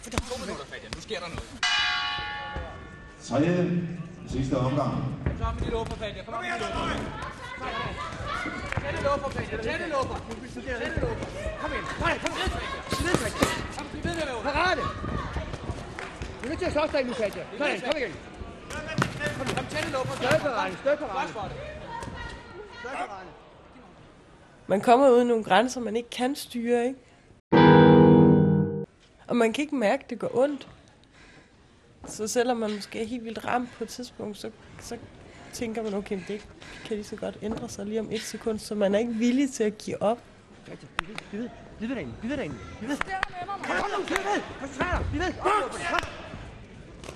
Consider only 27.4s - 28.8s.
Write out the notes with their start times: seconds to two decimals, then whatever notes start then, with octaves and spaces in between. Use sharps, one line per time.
27.53 E2 G2 D#3 G4 G#4 A#4 B4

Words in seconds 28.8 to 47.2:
Og man kan ikke mærke, at det går ondt. Så selvom man måske er helt vildt ramt på et tidspunkt, så, så tænker man, okay, det kan lige så godt ændre sig lige om et sekund, så man er ikke villig til at give op. Fatja, bliv ved, bliv ved. Bliv ved bliv ved. Bliv ved. Kom, nu, bliv ved. Koncentrer dig, bliv ved.